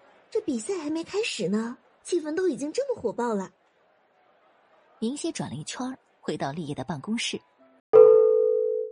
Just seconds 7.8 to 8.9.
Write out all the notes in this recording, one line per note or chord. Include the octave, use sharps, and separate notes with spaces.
A4 B4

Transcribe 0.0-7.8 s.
这比赛还没开始呢，气氛都已经这么火爆了。明熙转了一圈，回到立业的办公室，